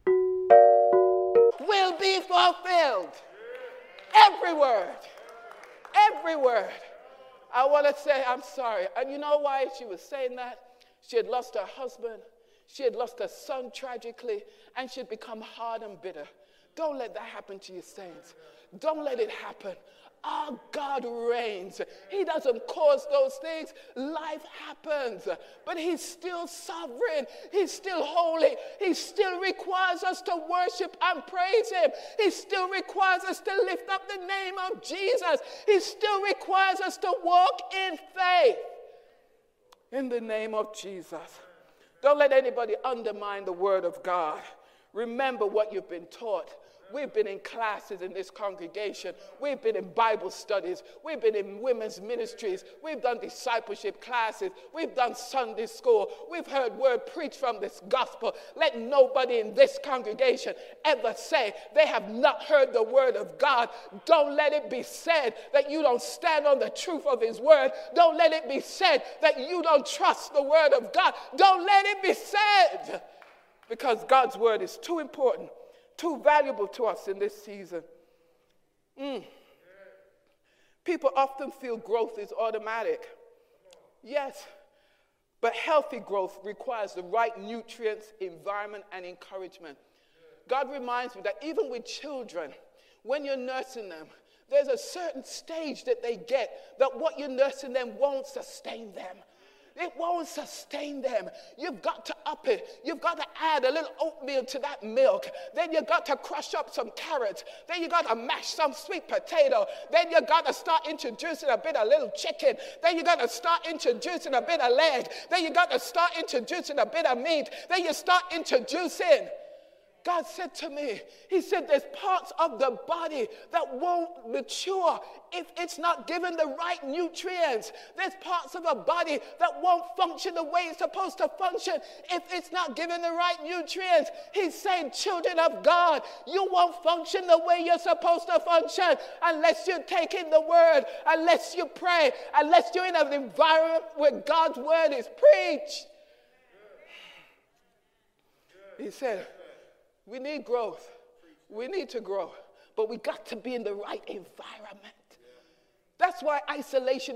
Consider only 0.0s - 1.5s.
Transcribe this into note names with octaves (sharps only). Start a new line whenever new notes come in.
F#4
A#4 D5 F5
F#4
A#4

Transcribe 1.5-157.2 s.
will be fulfilled. Every word. Every word. I want to say, I'm sorry. And you know why she was saying that? She had lost her husband. She had lost her son tragically, and she had become hard and bitter. Don't let that happen to your saints. Don't let it happen. Our God reigns. He doesn't cause those things. Life happens, but He's still sovereign. He's still holy. He still requires us to worship and praise Him. He still requires us to lift up the name of Jesus. He still requires us to walk in faith in the name of Jesus. Don't let anybody undermine the Word of God. Remember what you've been taught. We've been in classes in this congregation. We've been in Bible studies. We've been in women's ministries. We've done discipleship classes. We've done Sunday school. We've heard word preached from this gospel. Let nobody in this congregation ever say they have not heard the word of God. Don't let it be said that you don't stand on the truth of his word. Don't let it be said that you don't trust the word of God. Don't let it be said because God's word is too important too valuable to us in this season. Mm. People often feel growth is automatic. Yes, but healthy growth requires the right nutrients, environment, and encouragement. God reminds me that even with children, when you're nursing them, there's a certain stage that they get that what you're nursing them won't sustain them. It won't sustain them. You've got to up it. You've got to add a little oatmeal to that milk. Then you've got to crush up some carrots. Then you've got to mash some sweet potato. Then you've got to start introducing a bit of little chicken. Then you've got to start introducing a bit of leg. Then you've got to start introducing a bit of meat. Then you start introducing God said to me, He said, there's parts of the body that won't mature if it's not given the right nutrients. There's parts of a body that won't function the way it's supposed to function if it's not given the right nutrients. He's saying, children of God, you won't function the way you're supposed to function unless you're taking the word, unless you pray, unless you're in an environment where God's word is preached. He said, we need growth. We need to grow. But we got to be in the right environment. That's why isolation